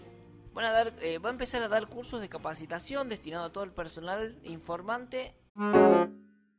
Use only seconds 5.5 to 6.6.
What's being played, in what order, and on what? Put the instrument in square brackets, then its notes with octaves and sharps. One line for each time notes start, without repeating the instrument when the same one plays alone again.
[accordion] G#3
[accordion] F#3 [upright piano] G#3 C#4 F#4
[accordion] F3